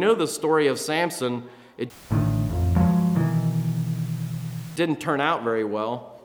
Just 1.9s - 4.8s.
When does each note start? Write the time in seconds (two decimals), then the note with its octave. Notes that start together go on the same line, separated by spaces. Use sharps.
2.11 A1 A2 D3 D#3
2.49 A1 F2
2.76 G2 F3 F#3 G#3
3.15 B2 D#3 E3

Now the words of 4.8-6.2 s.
didn't turn out very well.